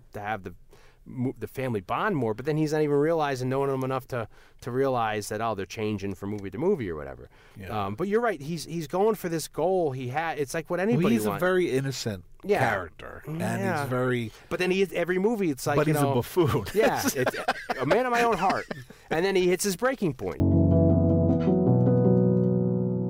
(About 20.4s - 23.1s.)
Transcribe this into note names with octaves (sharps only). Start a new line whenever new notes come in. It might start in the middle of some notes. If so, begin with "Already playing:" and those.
Already playing: F#1 F#2
E3
E3
B3
E3
B3
F#3
B2
B3
F#3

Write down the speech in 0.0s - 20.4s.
to have the the family bond more. But then he's not even realizing, knowing them enough to to realize that oh, they're changing from movie to movie or whatever. Yeah. Um, but you're right. He's he's going for this goal. He had. It's like what Well, anybody he's a very innocent Yeah. character. And Yeah. he's very. But then he hits every movie. It's like But you he's a buffoon. Yeah, it's a man of my own heart. And then he hits his breaking point.